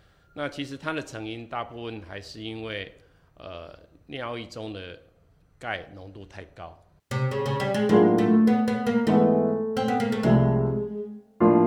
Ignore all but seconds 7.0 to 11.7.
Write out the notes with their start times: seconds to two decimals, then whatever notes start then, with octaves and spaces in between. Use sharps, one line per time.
7.11 C3
7.31 C#3
7.46 C#3
7.60 G3
7.74 G#3
7.89 A2 F#3 G#3 A#3 D4 F4
8.18 A3
8.47 B3
8.68 B3
8.87 A#3
9.07 G#2 E3 G#3 A3 B3 E4
9.77 C4
9.88 B3
10.00 A#3
10.12 A3
10.23 C2 C3 F3 G#3 A3
11.40 A2 F3 A#3 D4 F4